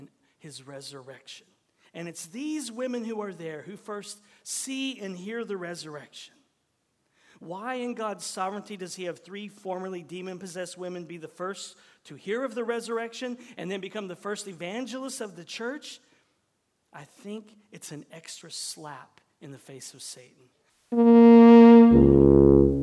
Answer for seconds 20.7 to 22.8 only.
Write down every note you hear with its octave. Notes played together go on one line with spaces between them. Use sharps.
A#3
C#2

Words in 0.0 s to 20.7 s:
his resurrection. And it's these women who are there who first see and hear the resurrection. Why, in God's sovereignty, does He have three formerly demon possessed women be the first to hear of the resurrection and then become the first evangelists of the church? I think it's an extra slap in the face of Satan.